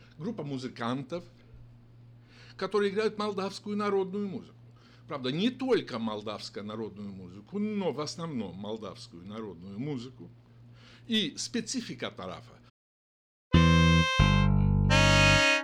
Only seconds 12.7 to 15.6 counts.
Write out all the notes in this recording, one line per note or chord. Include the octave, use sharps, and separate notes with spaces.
E2 E3 C5
G1
C#4 D#4